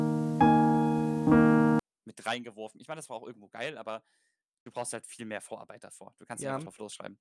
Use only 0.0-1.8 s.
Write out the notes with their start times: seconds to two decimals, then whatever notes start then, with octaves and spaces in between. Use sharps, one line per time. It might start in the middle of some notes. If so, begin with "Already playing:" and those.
Already playing: D#3 A#3
0.41 D#3 A#3 G#5
1.27 D#3 A#3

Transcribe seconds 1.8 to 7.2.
mit reingeworfen. Ich meine, das war auch irgendwo geil, aber du brauchst halt viel mehr Vorarbeit davor. Du kannst Ja, einfach drauf losschreiben.